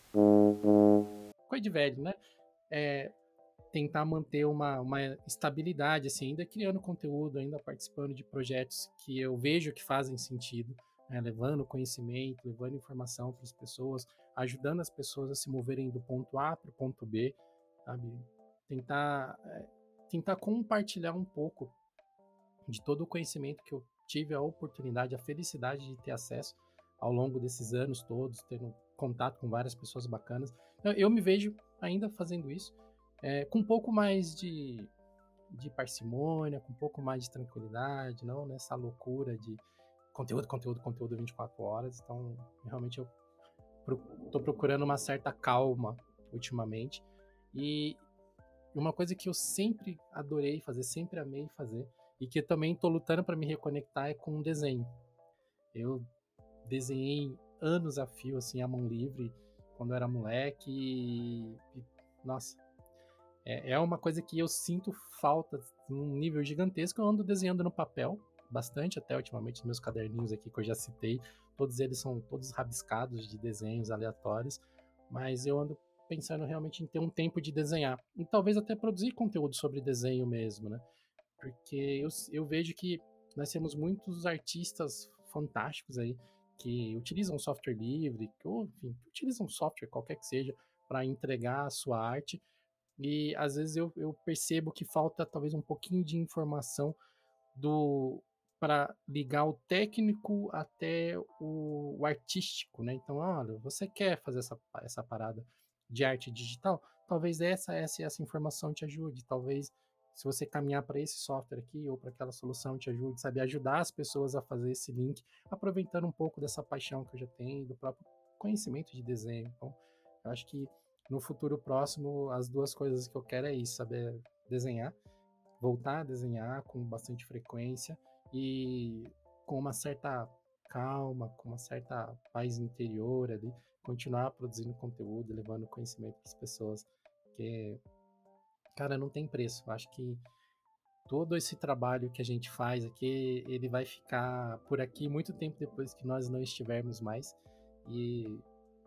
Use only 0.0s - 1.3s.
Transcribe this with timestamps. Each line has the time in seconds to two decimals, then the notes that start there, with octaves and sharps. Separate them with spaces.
0.16 G#2
0.64 G#2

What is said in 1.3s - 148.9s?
coisa de velho, né? É, tentar manter uma, uma estabilidade, assim, ainda criando conteúdo, ainda participando de projetos que eu vejo que fazem sentido, né, levando conhecimento, levando informação para as pessoas, ajudando as pessoas a se moverem do ponto A para o ponto B, sabe? Tentar é, tentar compartilhar um pouco de todo o conhecimento que eu tive a oportunidade, a felicidade de ter acesso ao longo desses anos todos, tendo contato com várias pessoas bacanas. Eu, eu me vejo ainda fazendo isso, é, com um pouco mais de, de parcimônia, com um pouco mais de tranquilidade, não nessa loucura de conteúdo, conteúdo, conteúdo 24 horas. Então, realmente eu estou procurando uma certa calma ultimamente. E uma coisa que eu sempre adorei fazer, sempre amei fazer, e que também estou lutando para me reconectar é com o desenho. Eu desenhei anos a fio, assim, a mão livre, quando eu era moleque, e, e nossa, é, é uma coisa que eu sinto falta num nível gigantesco. Eu ando desenhando no papel bastante, até ultimamente, os meus caderninhos aqui que eu já citei, todos eles são todos rabiscados de desenhos aleatórios, mas eu ando pensando realmente em ter um tempo de desenhar. E talvez até produzir conteúdo sobre desenho mesmo, né? Porque eu, eu vejo que nós temos muitos artistas fantásticos aí que utilizam software livre, ou enfim, que utilizam software qualquer que seja para entregar a sua arte. E às vezes eu, eu percebo que falta talvez um pouquinho de informação do para ligar o técnico até o, o, artístico, né? Então, olha, você quer fazer essa, essa parada de arte digital? Talvez essa, essa essa informação te ajude. Talvez se você caminhar para esse software aqui ou para aquela solução te ajude, sabe, ajudar as pessoas a fazer esse link, aproveitando um pouco dessa paixão que eu já tenho, do próprio conhecimento de desenho. Então, eu acho que no futuro próximo, as duas coisas que eu quero é isso, saber desenhar, voltar a desenhar com bastante frequência e com uma certa calma, com uma certa paz interior ali, continuar produzindo conteúdo, levando conhecimento para as pessoas, que cara, não tem preço. Acho que todo esse trabalho que a gente faz aqui, ele vai ficar por aqui muito tempo depois que nós não estivermos mais. E